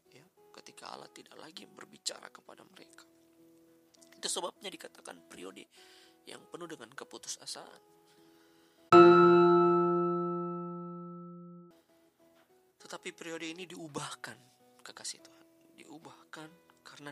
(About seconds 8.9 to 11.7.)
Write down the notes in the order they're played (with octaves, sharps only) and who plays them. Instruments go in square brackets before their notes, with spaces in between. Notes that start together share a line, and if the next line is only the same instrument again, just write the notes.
[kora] F3 [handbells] E6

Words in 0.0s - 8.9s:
ya ketika Allah tidak lagi berbicara kepada mereka itu sebabnya dikatakan periode yang penuh dengan keputusasaan.